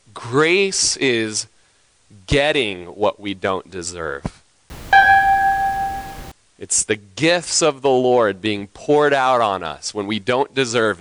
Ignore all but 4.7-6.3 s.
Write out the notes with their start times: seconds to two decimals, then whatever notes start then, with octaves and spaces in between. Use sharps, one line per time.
4.93 G5 G#6